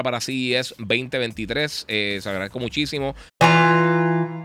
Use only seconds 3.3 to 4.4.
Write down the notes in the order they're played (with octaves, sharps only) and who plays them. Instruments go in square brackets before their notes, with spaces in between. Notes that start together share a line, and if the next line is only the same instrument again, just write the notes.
[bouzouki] E3 F4 A#5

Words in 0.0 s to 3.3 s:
para CES 2023. Eh, se agradezco muchísimo.